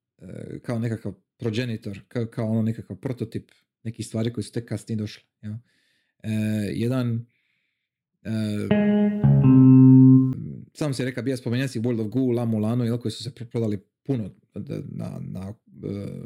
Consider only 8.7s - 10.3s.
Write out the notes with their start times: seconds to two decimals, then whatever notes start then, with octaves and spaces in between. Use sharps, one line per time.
8.71 G#3
9.24 C#2
9.44 C3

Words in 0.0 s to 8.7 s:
e, kao nekakav progenitor, kao, kao ono nekakav prototip nekih stvari koji su tek kasnije došle. Ja? E, jedan e,